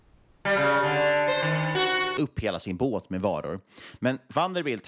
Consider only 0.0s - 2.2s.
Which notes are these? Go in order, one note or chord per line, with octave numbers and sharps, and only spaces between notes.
G3
C#3
D3
C5
D#3
F#4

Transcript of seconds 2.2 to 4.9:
upp hela sin båt med varor. Men Vanderbilt